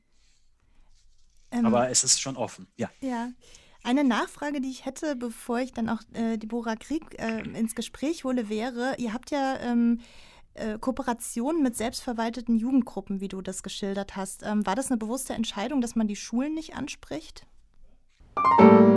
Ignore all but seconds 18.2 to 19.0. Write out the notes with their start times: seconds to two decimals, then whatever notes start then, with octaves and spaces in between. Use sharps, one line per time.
18.37 D6
18.45 C6
18.51 A#5
18.58 A2 G3 A#3 A4 A5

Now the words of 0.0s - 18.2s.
Ähm, Aber es ist schon offen, ja. Ja. Eine Nachfrage, die ich hätte, bevor ich dann auch äh, Deborah Krieg äh, ins Gespräch hole, wäre, ihr habt ja ähm, äh, Kooperationen mit selbstverwalteten Jugendgruppen, wie du das geschildert hast. Ähm, war das eine bewusste Entscheidung, dass man die Schulen nicht anspricht?